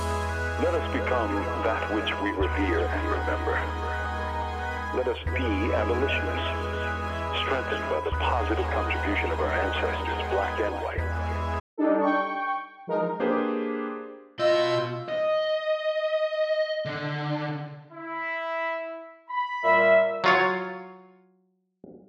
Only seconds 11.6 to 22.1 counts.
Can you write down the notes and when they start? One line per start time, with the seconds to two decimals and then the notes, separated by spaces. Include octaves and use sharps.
11.77 G3 D4 D#4 A4
12.01 G5 C#6
12.87 F3 G#3 D#4 A#4
13.20 A#3 D4 G4 G#4 B4 C5
14.39 B2 F4 D#5 E6 G6
15.09 D#5
16.85 D3
17.92 E4
19.29 B5
19.63 A#2 G3 E5
20.24 F#3 F4 C#5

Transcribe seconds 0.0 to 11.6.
Let us become that which we revere and remember. Let us be abolitionists, strengthened by the positive contribution of our ancestors, black and white.